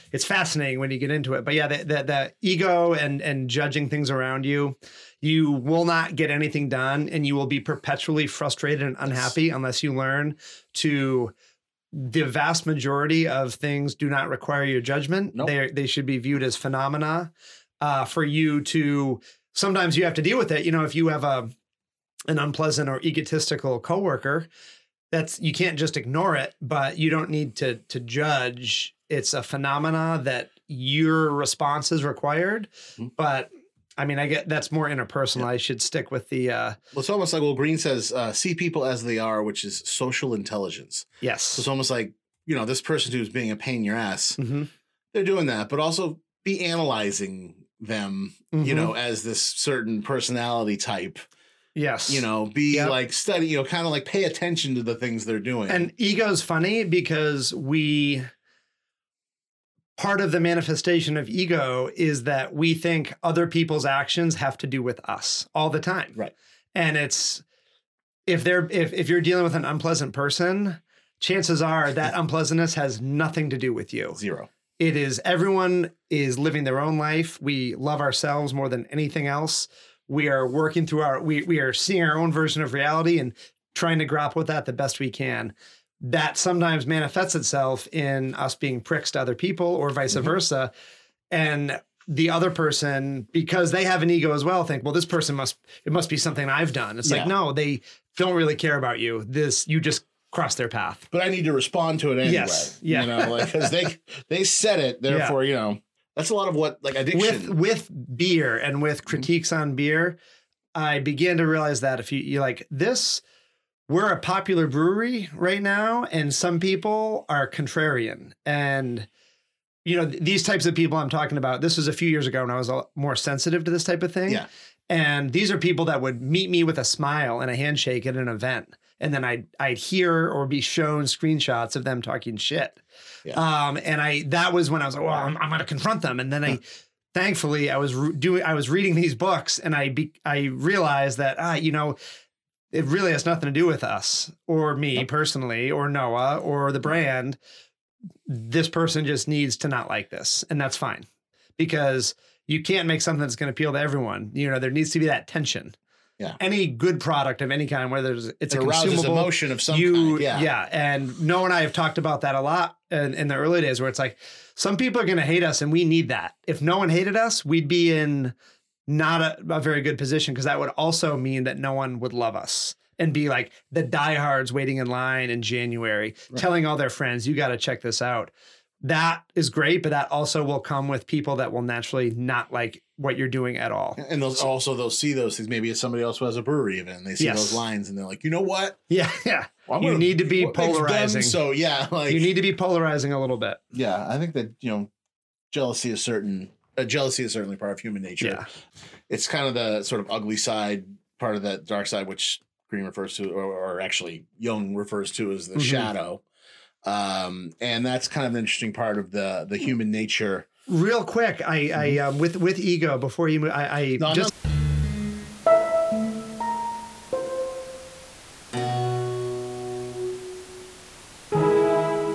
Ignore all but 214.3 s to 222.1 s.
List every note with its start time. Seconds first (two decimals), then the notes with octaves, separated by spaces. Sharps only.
214.44 D2 D3 D#3
214.83 G#3
215.47 E5
215.92 A3
216.40 A#5
217.13 C5
218.53 B2 F#4
221.32 D#3 G#3 E4 G#4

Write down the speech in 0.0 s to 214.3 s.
it's fascinating when you get into it. But yeah, the, the the ego and and judging things around you, you will not get anything done and you will be perpetually frustrated and unhappy unless you learn to the vast majority of things do not require your judgment. Nope. They they should be viewed as phenomena uh, for you to. Sometimes you have to deal with it. You know, if you have a an unpleasant or egotistical coworker, that's you can't just ignore it. But you don't need to to judge. It's a phenomena that your response is required. Mhm. But I mean, I get that's more interpersonal. I should stick with the uh, Well, it's almost like well, Greene says, uh, see people as they are, which is social intelligence. So yes. it's almost like you know this person who's being a pain in your ass. Mhm. They're doing that, but also be analyzing them, you Mhm. know, as this certain personality type. Yes. You know, be Yep. like study, you know, kind of like pay attention to the things they're doing. And ego's funny because we part of the manifestation of ego is that we think other people's actions have to do with us all the time. Right. And it's if they're if if you're dealing with an unpleasant person, chances are that unpleasantness has nothing to do with you. zero. It is everyone is living their own life. We love ourselves more than anything else. We are working through our we we are seeing our own version of reality and trying to grapple with that the best we can. That sometimes manifests itself in us being pricks to other people or vice Mhm. versa. And the other person, because they have an ego as well, think, well, this person must it must be something I've done. It's Yeah. like, no, they don't really care about you. This you just crossed their path. But I need to respond to it anyway. Yes. Yeah. You know, like because they they said it, therefore, you know, that's a lot of what like addiction. with with beer and with Mm-hmm. critiques on beer, I began to realize that if you you like this, we're a popular brewery right now, and some people are contrarian. And you know, these types of people I'm talking about, this was a few years ago when I was more sensitive to this type of thing. Yeah. And these are people that would meet me with a smile and a handshake at an event. And then I'd I'd hear or be shown screenshots of them talking shit. Yeah. Um, and I that was when I was like, well, I'm, I'm gonna confront them. And then I thankfully, I was re- doing, I was reading these books, and I be, I realized that ah, you know, it really has nothing to do with us or me personally or Noah or the brand. This person just needs to not like this, and that's fine because you can't make something that's going to appeal to everyone. You know, there needs to be that tension. Yeah. Any good product of any kind, whether it's, it's It a consumable, emotion of some you, kind. Yeah. yeah. And Noah and I have talked about that a lot in, in the early days where it's like, some people are going to hate us and we need that. If no one hated us, we'd be in not a, a very good position because that would also mean that no one would love us and be like the diehards waiting in line in January, Right. telling all their friends, you got to check this out. That is great, but that also will come with people that will naturally not like what you're doing at all. And they'll also they'll see those things. Maybe it's somebody else who has a brewery even. And they see Yes. those lines and they're like, you know what? Yeah, yeah. Well, You gonna- need to be polarizing. So yeah, like you need to be polarizing a little bit. yeah, I think that you know, jealousy is certain. Uh, jealousy is certainly part of human nature. Yeah. It's kind of the sort of ugly side, part of that dark side, which Greene refers to, or, or actually Jung refers to as the Mhm. shadow. Um, and that's kind of an interesting part of the the human nature. Real quick, I, I um, with with ego before you, move, I, I No, just